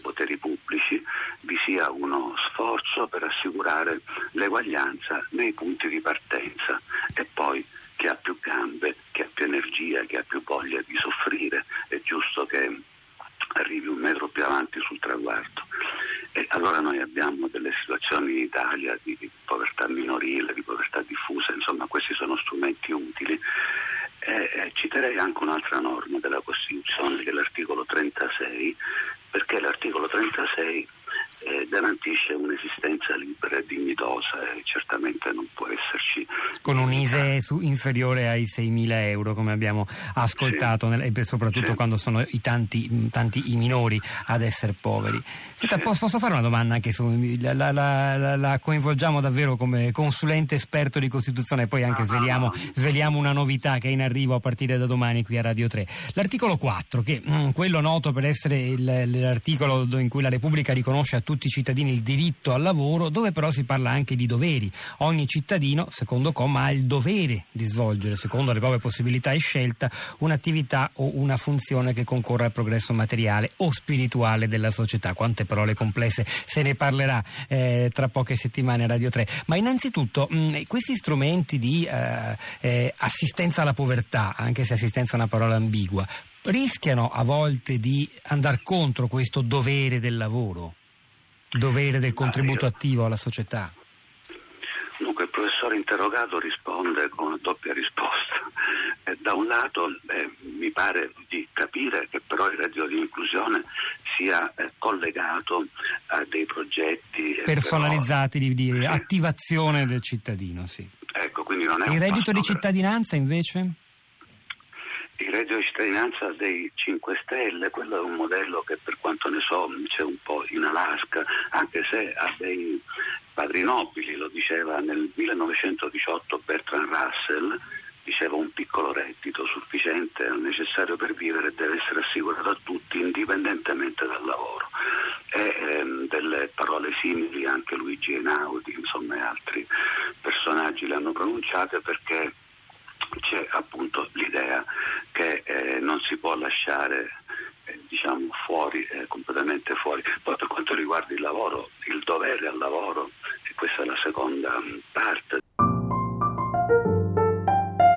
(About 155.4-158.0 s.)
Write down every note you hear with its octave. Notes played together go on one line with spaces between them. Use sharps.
C2 A#2 F3 D6
C6
D6
C6
F5
A#4
G2 F3 A4
A4
G5
F5